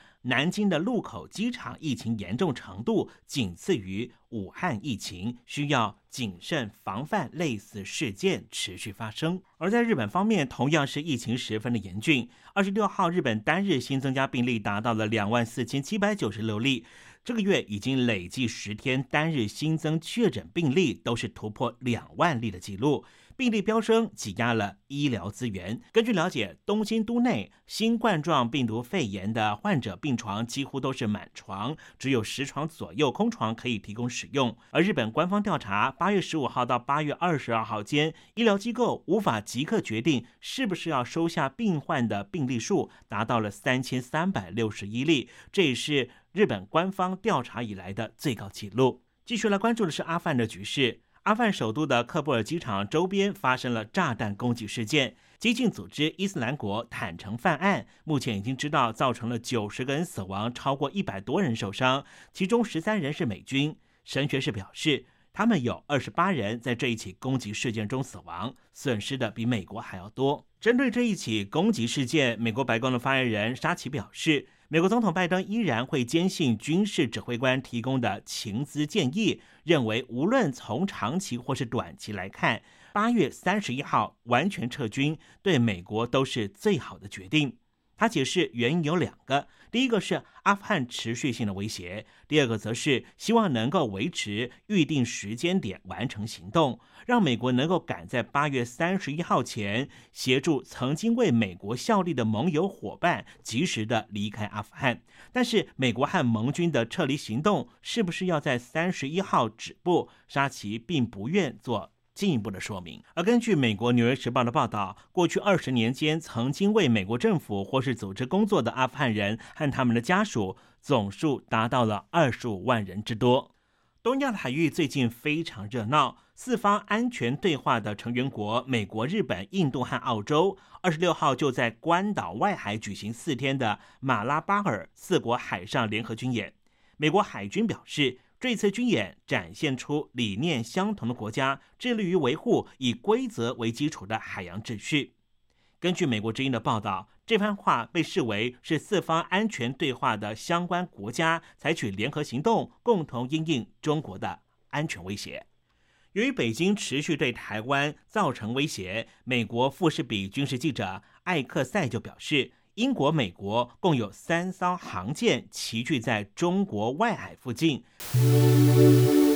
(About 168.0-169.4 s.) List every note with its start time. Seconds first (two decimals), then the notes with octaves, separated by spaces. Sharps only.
168.14 B2 D4 F#4 A4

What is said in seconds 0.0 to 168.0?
南京的禄口机场疫情严重程度仅次于武汉疫情，需要谨慎防范类似事件持续发生。而在日本方面，同样是疫情十分的严峻。二十六号，日本单日新增加病例达到了两万四千七百九十六例，这个月已经累计十天单日新增确诊病例都是突破两万例的记录。病例飙升，挤压了医疗资源。根据了解，东京都内新冠状病毒肺炎的患者病床几乎都是满床，只有十床左右空床可以提供使用。而日本官方调查，八月十五号到八月二十二号间，医疗机构无法即刻决定是不是要收下病患的病例数达到了三千三百六十一例，这也是日本官方调查以来的最高纪录。继续来关注的是阿富汗的局势。阿富汗首都的喀布尔机场周边发生了炸弹攻击事件，激进组织伊斯兰国坦诚犯案，目前已经知道造成了九十个人死亡，超过一百多人受伤，其中十三人是美军。神学士表示，他们有二十八人在这一起攻击事件中死亡，损失的比美国还要多。针对这一起攻击事件，美国白宫的发言人沙奇表示。美国总统拜登依然会坚信军事指挥官提供的情资建议，认为无论从长期或是短期来看，八月三十一号完全撤军对美国都是最好的决定。他解释原因有两个：第一个是阿富汗持续性的威胁；第二个则是希望能够维持预定时间点完成行动，让美国能够赶在八月三十一号前协助曾经为美国效力的盟友伙伴及时的离开阿富汗。但是，美国和盟军的撤离行动是不是要在三十一号止步？沙奇并不愿做。进一步的说明。而根据美国《纽约时报》的报道，过去二十年间，曾经为美国政府或是组织工作的阿富汗人和他们的家属总数达到了二十五万人之多。东亚的海域最近非常热闹，四方安全对话的成员国美国、日本、印度和澳洲，二十六号就在关岛外海举行四天的马拉巴尔四国海上联合军演。美国海军表示。这次军演展现出理念相同的国家致力于维护以规则为基础的海洋秩序。根据美国之音的报道，这番话被视为是四方安全对话的相关国家采取联合行动，共同应应中国的安全威胁。由于北京持续对台湾造成威胁，美国富士比军事记者艾克塞就表示，英国、美国共有三艘航舰齐聚在中国外海附近。